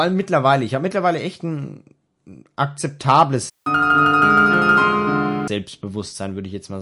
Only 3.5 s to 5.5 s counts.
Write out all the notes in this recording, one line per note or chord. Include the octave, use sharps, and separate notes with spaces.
D3 D#6
F6
D#6
F6
D3 D#6
F6
D#6
G#3 F6
D#6
F6
D#6
F3 F6
D#6
F6
G#3 C6 D#6
D3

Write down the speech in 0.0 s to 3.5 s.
allem mittlerweile. Ich habe mittlerweile echt ein akzeptables